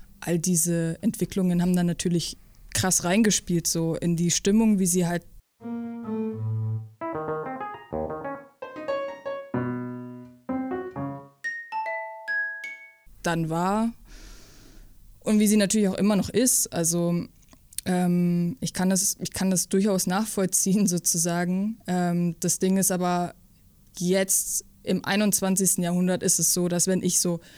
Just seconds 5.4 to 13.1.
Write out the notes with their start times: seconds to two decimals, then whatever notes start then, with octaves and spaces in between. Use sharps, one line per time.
5.61 A#3
6.04 A3
6.36 A2
7.01 E4
7.15 D#3
7.28 D#3
7.46 C4
7.61 G#4
7.74 A#5
7.93 D#2
8.10 D#3
8.25 C#4
8.62 C5
8.76 D#4
8.88 C#5
9.08 A#5
9.26 C#5
9.54 B2
10.49 C4
10.71 F#4
10.96 C#3
11.44 A#6
11.72 A5
11.86 E5
12.28 G#6
12.64 C#7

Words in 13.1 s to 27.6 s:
dann war und wie sie natürlich auch immer noch ist. Also ähm, ich, kann das, ich kann das durchaus nachvollziehen, sozusagen. Ähm, das Ding ist aber, jetzt im 21. Jahrhundert ist es so, dass wenn ich so